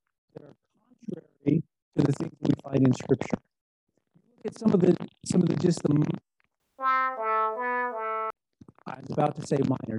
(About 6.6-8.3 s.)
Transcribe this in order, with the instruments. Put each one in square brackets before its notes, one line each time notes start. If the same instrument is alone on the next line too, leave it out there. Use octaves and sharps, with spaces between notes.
[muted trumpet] C4
A3
B3
A3